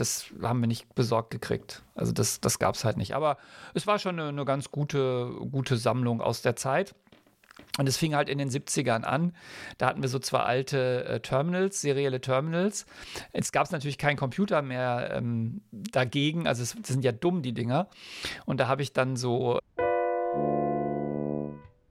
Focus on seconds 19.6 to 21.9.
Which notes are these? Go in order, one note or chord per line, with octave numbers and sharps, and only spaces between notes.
F4 B4 D5
D2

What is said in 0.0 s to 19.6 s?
das haben wir nicht besorgt gekriegt. Also das, das gab es halt nicht. Aber es war schon eine, eine ganz gute, gute Sammlung aus der Zeit. Und es fing halt in den 70ern an. Da hatten wir so zwei alte äh, Terminals, serielle Terminals. Jetzt gab es natürlich keinen Computer mehr ähm, dagegen. Also es, sind ja dumm, die Dinger. Und da habe ich dann so